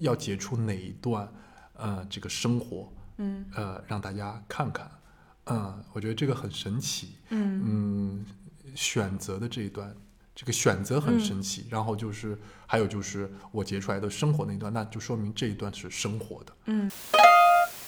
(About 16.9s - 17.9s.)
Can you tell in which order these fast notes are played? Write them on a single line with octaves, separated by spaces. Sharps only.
D#5 G#5 F5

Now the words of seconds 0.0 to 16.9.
要截出哪一段呃这个生活，嗯。呃让大家看看，嗯、我觉得这个很神奇，嗯。嗯，选择的这一段这个选择嗯。很神奇，然后就是还有就是我截出来的生活那一段，那就说明这一段是生活的，嗯。